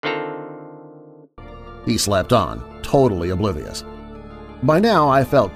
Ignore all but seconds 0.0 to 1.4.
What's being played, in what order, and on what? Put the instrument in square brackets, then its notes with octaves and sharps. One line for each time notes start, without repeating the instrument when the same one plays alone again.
[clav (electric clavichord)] D3 D#3 C4 F4 A4 A#5